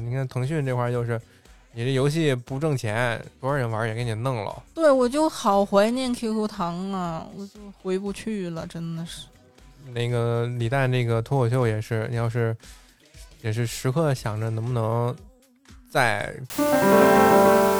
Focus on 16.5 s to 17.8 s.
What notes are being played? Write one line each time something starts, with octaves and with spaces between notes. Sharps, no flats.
D4
C4
G3
A3
C4
A3
G3
A3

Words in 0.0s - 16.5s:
你看腾讯这块儿就是，你这游戏不挣钱，多少人玩也给你弄了。对，我就好怀念 QQ 糖啊，我就回不去了，真的是。那个李诞那个脱口秀也是，你要是也是时刻想着能不能再